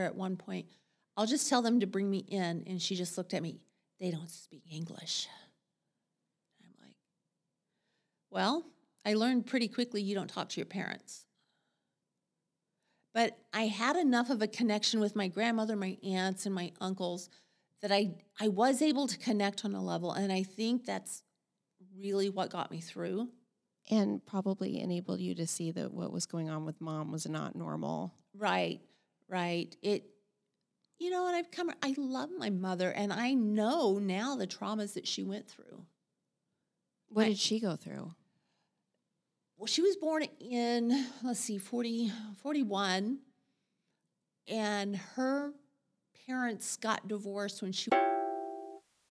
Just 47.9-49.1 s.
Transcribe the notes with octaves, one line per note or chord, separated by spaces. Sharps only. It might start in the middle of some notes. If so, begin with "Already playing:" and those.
E4 F4 G4 C#5